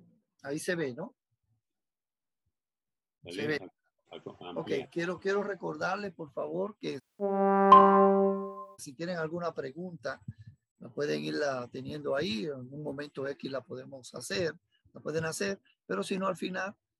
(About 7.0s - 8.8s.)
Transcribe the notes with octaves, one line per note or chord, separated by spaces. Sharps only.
G3
C6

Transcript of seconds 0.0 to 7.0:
ahí se ve, ¿no? Se ve. Ok, quiero, quiero recordarles, por favor, que